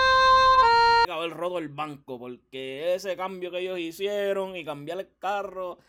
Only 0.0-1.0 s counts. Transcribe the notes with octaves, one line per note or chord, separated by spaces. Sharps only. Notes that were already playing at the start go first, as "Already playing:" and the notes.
Already playing: C5
C5
A#4